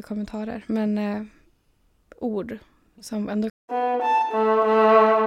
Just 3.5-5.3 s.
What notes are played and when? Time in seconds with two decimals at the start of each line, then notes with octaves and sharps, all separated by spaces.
3.70 B3
4.02 A5
4.32 A3
4.65 A3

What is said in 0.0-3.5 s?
kommentarer, men eh, ord som ändå